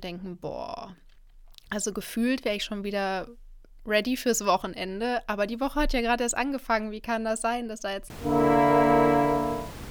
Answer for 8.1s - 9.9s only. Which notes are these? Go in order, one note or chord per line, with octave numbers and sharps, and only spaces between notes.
D3 A#3 E4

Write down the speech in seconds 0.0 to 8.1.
denken, boah, also gefühlt wäre ich schon wieder ready fürs Wochenende. Aber die Woche hat ja gerade erst angefangen. Wie kann das sein, dass da jetzt